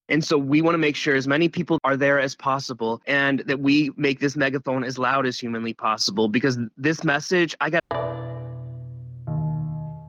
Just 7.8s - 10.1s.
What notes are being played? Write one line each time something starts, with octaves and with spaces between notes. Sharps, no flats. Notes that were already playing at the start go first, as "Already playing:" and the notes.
F2 B2 E3 D4 D5
D#2